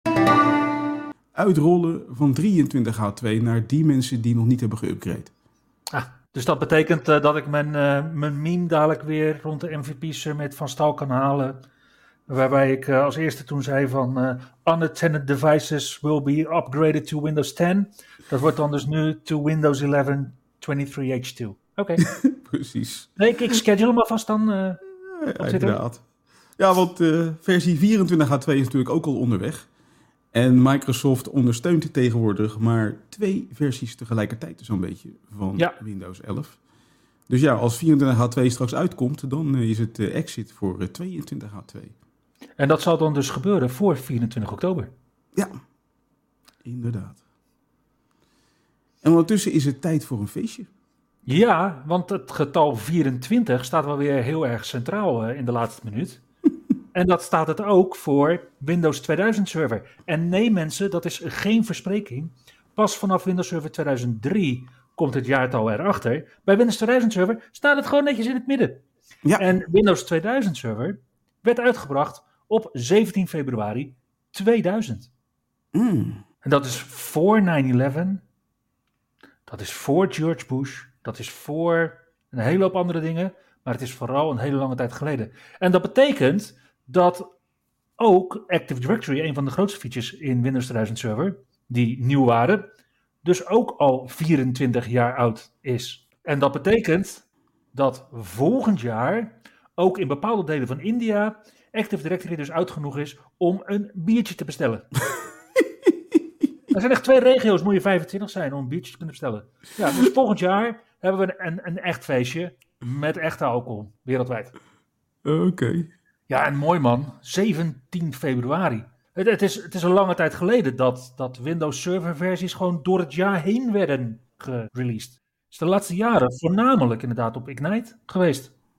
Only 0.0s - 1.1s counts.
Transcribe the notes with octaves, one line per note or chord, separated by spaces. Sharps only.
E4
G3
D4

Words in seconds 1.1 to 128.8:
uitrollen van 23 H2 naar die mensen die nog niet hebben geüpgrade. Ah, dus dat betekent eh, dat ik mijn, eh, mijn meme dadelijk weer rond de MVP Summit van stal kan halen. Waarbij ik eh, als eerste toen zei van eh, unattended devices will be upgraded to Windows 10. Dat wordt dan dus nu to Windows 11 23H2. Oké, Precies. nee, ik, ik schedule hem alvast dan. eh, Ja, er? inderdaad. Ja, want eh, versie 24 H2 is natuurlijk ook al onderweg. En Microsoft ondersteunt tegenwoordig maar twee versies tegelijkertijd zo'n beetje van Ja. Windows 11. Dus ja, als 24 H2 straks uitkomt, dan eh, is het exit voor eh, 22 H2. en dat zal dan dus gebeuren voor 24 oktober. Ja, inderdaad. En ondertussen is het tijd voor een feestje. Ja, want het getal 24 staat wel weer heel erg centraal eh, in de laatste minuut. en dat staat het ook voor Windows 2000 Server. En nee mensen, dat is geen verspreking. Pas vanaf Windows Server 2003 komt het jaartal erachter. Bij Windows 2000 Server staat het gewoon netjes in het midden. Ja. En Windows 2000 Server werd uitgebracht op 17 februari 2000. Mm. En dat is voor 9-11. Dat is voor George Bush. Dat is voor een hele hoop andere dingen. Maar het is vooral een hele lange tijd geleden. En dat betekent dat ook Active Directory, een van de grootste features in Windows 2000 Server, die nieuw waren, dus ook al 24 jaar oud is. En dat betekent dat volgend jaar ook in bepaalde delen van India Active Directory dus uit genoeg is om een biertje te bestellen. er zijn echt twee regio's, moet je 25 zijn om een biertje te kunnen bestellen. Ja, dus volgend jaar hebben we een, een echt feestje met echte alcohol, wereldwijd. Oké. Ja, en mooi man, 17 februari. Het, het, is, het is een lange tijd geleden dat, dat Windows Server versies gewoon door het jaar heen werden gereleased. Het is de laatste jaren voornamelijk inderdaad op Ignite geweest.